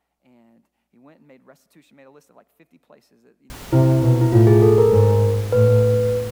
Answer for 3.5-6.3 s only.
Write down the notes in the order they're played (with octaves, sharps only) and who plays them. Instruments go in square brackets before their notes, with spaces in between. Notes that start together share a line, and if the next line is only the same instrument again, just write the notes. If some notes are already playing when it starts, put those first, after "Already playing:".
[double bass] C3 [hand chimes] E4
[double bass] B2
[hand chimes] E4
[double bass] A2 [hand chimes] F4
[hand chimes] G#4
A4
A#4
[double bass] G#2
[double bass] A2 [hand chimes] B4